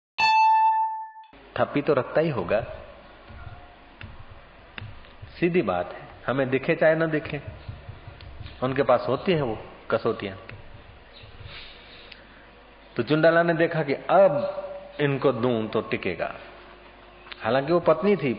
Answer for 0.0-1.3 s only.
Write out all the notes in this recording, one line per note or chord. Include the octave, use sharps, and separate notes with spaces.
A5